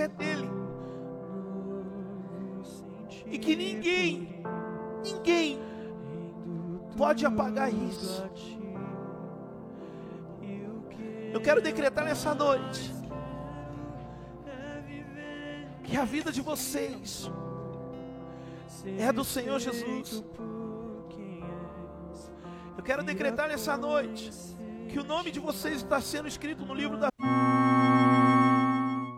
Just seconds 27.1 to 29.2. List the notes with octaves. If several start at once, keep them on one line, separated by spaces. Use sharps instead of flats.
B2 C4 C#6